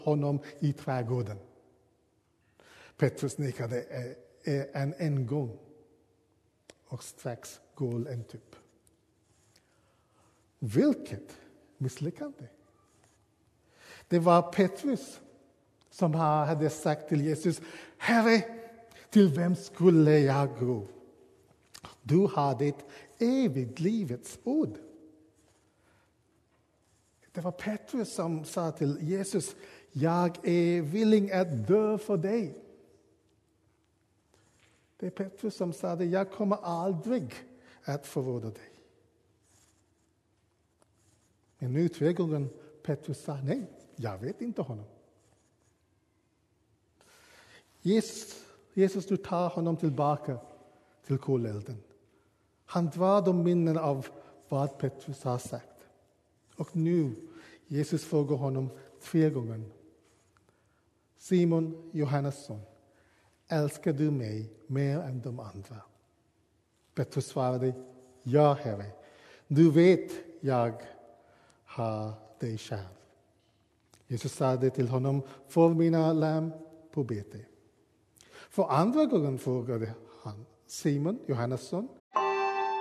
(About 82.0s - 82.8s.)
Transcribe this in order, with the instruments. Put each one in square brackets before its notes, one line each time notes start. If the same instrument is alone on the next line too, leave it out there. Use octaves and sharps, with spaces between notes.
[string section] G4 [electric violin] A5 [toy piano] C6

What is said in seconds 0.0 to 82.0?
honom i trädgården? Petrus nekade eh, än en gång. och strax går en tupp. Vilket misslyckande! Det var Petrus som hade sagt till Jesus, Herre, till vem skulle jag gå? Du har det evigt livets ord. Det var Petrus som sa till Jesus, jag är villig att dö för dig. Det är Petrus som sa det, jag kommer aldrig att förråda dig. Men nu tre gånger Petrus sa nej, jag vet inte honom. Jesus, Jesus du tar honom tillbaka till kolelden. Han drar de minnen av vad Petrus har sagt. Och nu, Jesus frågar honom tre gånger. Simon Johannesson, älskar du mig mer än de andra? Petrus svarade, ja, Herre. Du vet jag har dig kär. Jesus sade till honom, för mina lamm på bete. För andra gången frågade han, Simon Johannesson,